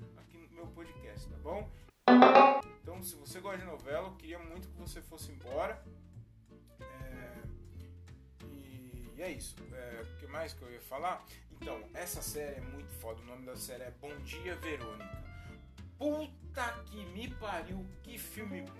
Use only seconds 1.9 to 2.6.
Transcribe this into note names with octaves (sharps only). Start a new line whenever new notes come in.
B3
C4
C#4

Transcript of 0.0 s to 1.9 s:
aqui no meu podcast, tá bom?